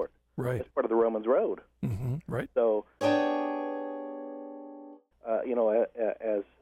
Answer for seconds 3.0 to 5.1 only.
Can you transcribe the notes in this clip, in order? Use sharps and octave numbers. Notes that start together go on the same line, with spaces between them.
B3 D4 G4 G#4 C#5